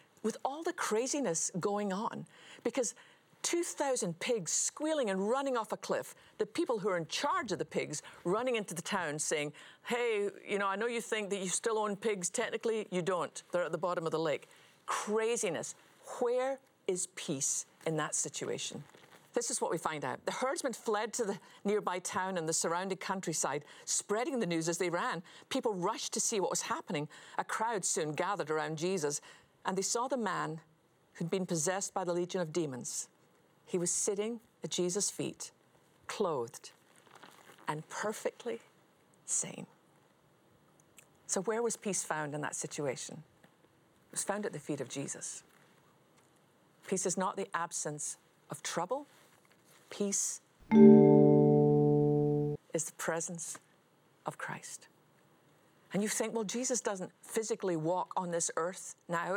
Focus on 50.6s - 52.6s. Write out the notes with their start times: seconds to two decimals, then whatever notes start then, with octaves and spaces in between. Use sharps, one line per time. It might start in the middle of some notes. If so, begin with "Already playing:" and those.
50.72 D3 A3 G4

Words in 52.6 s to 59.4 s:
is the presence of Christ. And you think, well, Jesus doesn't physically walk on this earth now.